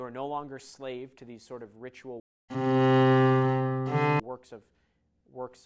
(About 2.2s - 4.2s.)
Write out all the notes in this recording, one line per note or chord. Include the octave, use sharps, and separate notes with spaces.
C3
D3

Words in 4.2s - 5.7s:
works of works